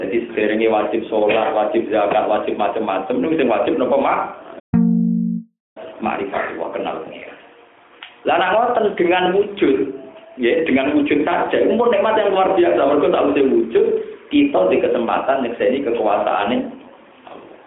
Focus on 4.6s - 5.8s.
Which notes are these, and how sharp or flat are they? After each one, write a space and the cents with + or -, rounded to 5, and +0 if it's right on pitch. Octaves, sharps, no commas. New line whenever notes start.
F3 +40 A#3 -30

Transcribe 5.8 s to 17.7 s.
ma'rifatullah kenal pengira. Lah nak ngoten dengan wujud, ya dengan wujud saja. Ini pun nikmat yang luar biasa. Mereka tak wujud, kita di kesempatan nyekseni kekuasaannya.